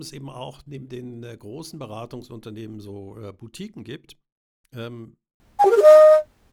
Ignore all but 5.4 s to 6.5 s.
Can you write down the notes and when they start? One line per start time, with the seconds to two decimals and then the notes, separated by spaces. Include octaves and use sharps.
5.59 G#5
5.65 G4
5.71 A#4
5.76 G#4
5.82 D#5